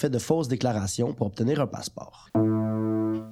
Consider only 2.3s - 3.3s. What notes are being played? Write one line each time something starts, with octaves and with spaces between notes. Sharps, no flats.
A2